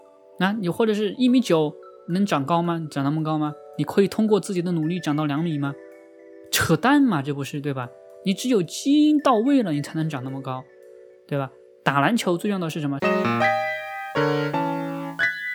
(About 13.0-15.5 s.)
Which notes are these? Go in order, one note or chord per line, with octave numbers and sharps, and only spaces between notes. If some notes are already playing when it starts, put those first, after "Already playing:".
F#3 G#3 D#5 E7
A#2
D#5 G5 G#6 B6
D3 A#4 C#5
E3 C#4 A5
F#6 G#6 A6 B6